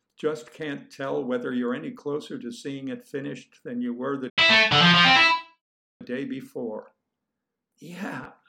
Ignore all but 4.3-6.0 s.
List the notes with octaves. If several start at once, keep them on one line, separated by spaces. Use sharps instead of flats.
E4
A3
D3
F3
F3
C4
E4